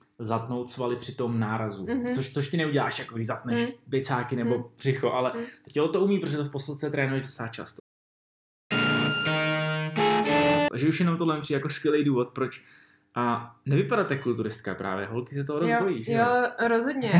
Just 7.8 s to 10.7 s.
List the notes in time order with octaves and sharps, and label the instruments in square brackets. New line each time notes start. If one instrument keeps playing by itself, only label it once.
[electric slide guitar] A#2 D3 G#3 [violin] F6
[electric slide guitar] D#3 D#4
[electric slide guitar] A3 F4 A4 [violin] G#4
[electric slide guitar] F2 D#3 A4 [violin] D4